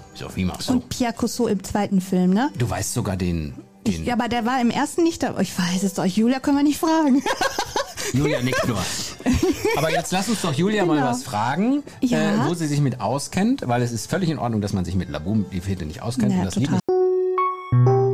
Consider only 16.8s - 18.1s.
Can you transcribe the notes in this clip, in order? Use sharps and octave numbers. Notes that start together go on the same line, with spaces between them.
F#4
C#6
B2
G4